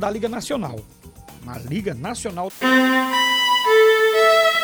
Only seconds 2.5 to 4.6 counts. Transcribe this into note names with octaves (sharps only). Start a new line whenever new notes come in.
C4
B5
A4
E5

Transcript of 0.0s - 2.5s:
da Liga Nacional. Na Liga Nacional